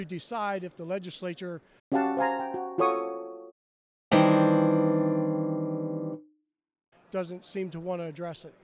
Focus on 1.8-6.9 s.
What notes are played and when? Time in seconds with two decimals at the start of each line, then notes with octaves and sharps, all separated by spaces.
1.92 C#4 F#4 G4 F5 F#5 A5
2.17 C5 F5 G#5 A#5
2.39 G5
2.54 F#4
2.78 F4 F#4 A4 C#5 C#6 D#6
4.11 D#3 E3 G3 C4 D4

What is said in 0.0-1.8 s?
decide if the legislature